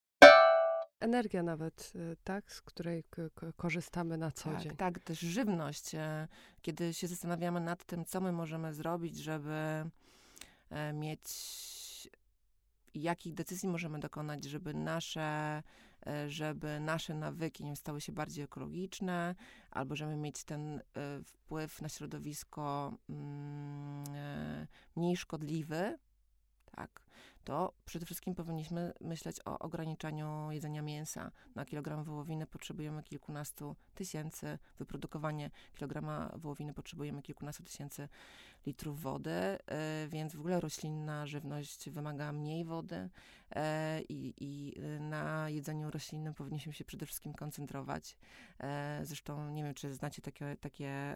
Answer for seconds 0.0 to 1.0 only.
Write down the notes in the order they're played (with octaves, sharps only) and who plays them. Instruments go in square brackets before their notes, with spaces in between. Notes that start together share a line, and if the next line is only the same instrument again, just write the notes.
[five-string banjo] D5 E5 F#5 G5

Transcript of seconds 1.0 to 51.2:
energia nawet, e, tak, z której korzystamy na co tak, dzień. Tak, też żywność. Kiedy się zastanawiamy nad tym, co my możemy zrobić, żeby mieć jakich decyzji możemy dokonać, żeby nasze, e, żeby nasze nawyki nie stały się bardziej ekologiczne, albo żeby mieć ten e, wpływ na środowisko mm, e, mniej szkodliwy, tak, to przede wszystkim powinniśmy myśleć o ograniczaniu jedzenia mięsa. Na kilogram wołowiny potrzebujemy kilkunastu tysięcy, wyprodukowanie kilograma wołowiny potrzebujemy kilkunastu tysięcy litrów wody, e, więc w ogóle roślinna żywność wymaga mniej wody e, i, na jedzeniu roślinnym powinniśmy się przede wszystkim koncentrować. E, zresztą nie wiem, czy znacie takie, takie